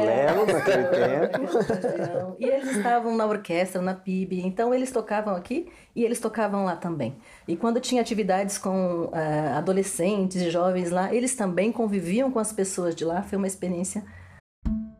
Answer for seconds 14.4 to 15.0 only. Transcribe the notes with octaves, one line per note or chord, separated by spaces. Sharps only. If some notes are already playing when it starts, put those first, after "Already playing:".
A3